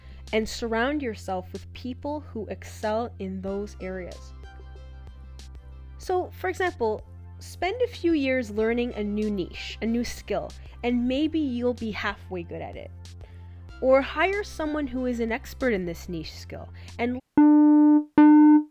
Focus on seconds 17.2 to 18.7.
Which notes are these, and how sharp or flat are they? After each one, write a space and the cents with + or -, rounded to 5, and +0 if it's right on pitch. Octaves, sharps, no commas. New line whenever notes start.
D4 +30
D4 +45